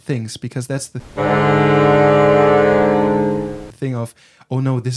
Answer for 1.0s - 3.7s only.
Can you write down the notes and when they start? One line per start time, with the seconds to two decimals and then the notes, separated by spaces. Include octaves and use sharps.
1.18 G#2 D3